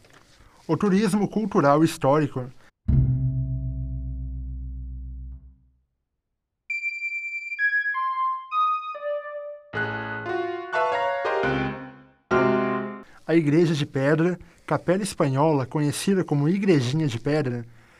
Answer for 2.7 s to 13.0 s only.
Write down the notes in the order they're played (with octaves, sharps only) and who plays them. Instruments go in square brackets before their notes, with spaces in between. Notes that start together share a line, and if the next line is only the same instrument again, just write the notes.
[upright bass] B1 C3
[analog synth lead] D7
G#6
C6
D#6
D5
[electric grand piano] A1 G#4 F#6
F4 F#4
B4 E5 F5 A5 C#6 F#6
C#5 F5 A#5 A#6
G4 G#4 A#4 C5 D#5 F5
C#2 C4 G5 F#6
[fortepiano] C3 G#3 C4 F#4 F6